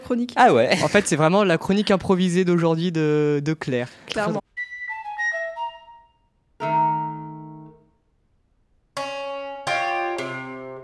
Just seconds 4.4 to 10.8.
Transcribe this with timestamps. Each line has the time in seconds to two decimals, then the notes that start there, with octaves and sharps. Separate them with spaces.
4.57 B6
4.89 A5
5.04 G#5
5.18 A#6
5.33 E5
5.56 A#5
6.60 D#3 A3 A#4
8.97 C#4
9.67 F4 G4 C#5 D#5
10.18 C3